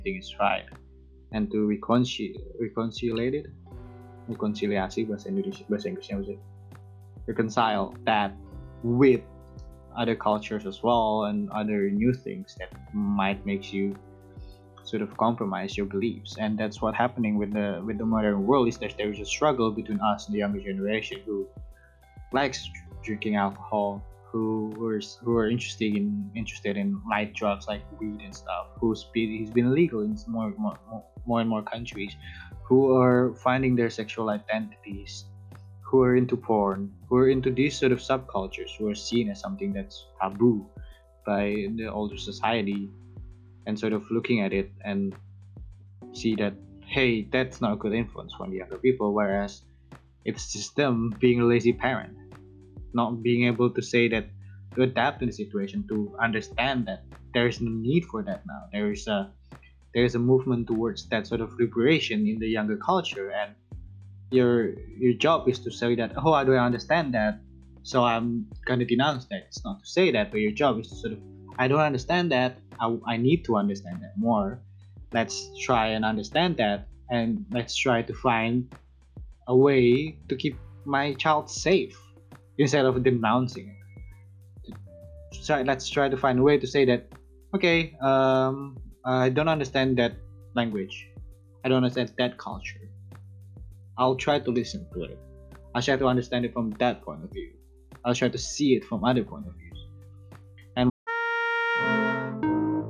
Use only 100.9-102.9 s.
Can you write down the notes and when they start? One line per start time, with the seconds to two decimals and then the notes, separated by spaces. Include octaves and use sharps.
101.08 A#4
101.78 C3 A3
102.43 A1 D#4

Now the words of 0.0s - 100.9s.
think is right. And to reconcile reconciliate it bahasa Indonesia bahasa Inggrisnya reconcile that with other cultures as well and other new things that might make you sort of compromise your beliefs. And that's what's happening with the with the modern world is that there is a struggle between us and the younger generation who likes drinking alcohol, who are who are interested in interested in light drugs like weed and stuff, who's been he's been illegal in more, more more and more countries, who are finding their sexual identities, who are into porn, who are into these sort of subcultures, who are seen as something that's taboo by the older society, and sort of looking at it and see that hey, that's not a good influence from the younger people, whereas it's just them being a lazy parent not being able to say that to adapt to the situation to understand that there is no need for that now. There is a there is a movement towards that sort of liberation in the younger culture and your your job is to say that oh i do I understand that? So i'm gonna denounce that. It's not to say that but your job is to sort of i don't understand that i, I need to understand that more let's try and understand that and let's try to find a way to keep my child safe instead of denouncing it. So let's try to find a way to say that, okay, um, I don't understand that language. I don't understand that culture. I'll try to listen to it. I'll try to understand it from that point of view. I'll try to see it from other point of views. And